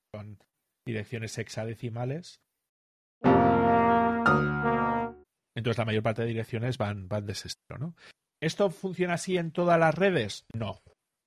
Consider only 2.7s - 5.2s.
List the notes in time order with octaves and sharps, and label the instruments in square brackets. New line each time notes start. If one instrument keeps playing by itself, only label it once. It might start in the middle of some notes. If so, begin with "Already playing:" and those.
[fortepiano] A1 F2 C3 [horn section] A#3
[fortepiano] D2 D#6 F6
[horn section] B2 A#3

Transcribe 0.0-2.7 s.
Son direcciones hexadecimales.